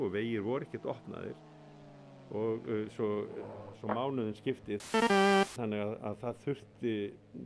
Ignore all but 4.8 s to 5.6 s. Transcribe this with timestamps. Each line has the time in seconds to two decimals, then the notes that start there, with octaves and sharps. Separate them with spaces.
4.94 A3
5.02 A#3
5.10 G3